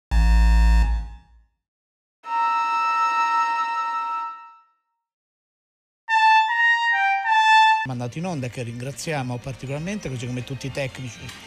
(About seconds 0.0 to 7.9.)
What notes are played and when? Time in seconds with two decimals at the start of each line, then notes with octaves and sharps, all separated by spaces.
0.11 A1
2.27 A#5 E6
6.10 A5
6.50 A#5
6.93 G5
7.25 A5